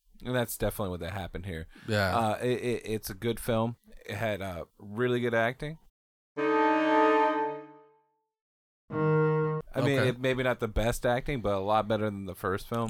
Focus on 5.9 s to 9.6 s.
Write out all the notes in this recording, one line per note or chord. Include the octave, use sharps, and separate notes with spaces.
D3 D#4 A4
D#3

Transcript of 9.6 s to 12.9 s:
I mean, Okay. it, maybe not the best acting, but a lot better than the first film.